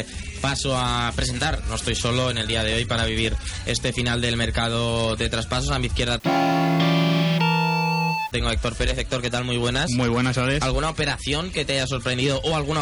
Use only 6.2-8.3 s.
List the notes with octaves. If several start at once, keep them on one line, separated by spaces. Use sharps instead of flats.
E3 C#4 E4 F4 G5
F#3 D5
A#4 A5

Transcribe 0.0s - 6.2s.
eh, paso a presentar, no estoy solo en el día de hoy para vivir este final del mercado de traspasos. A mi izquierda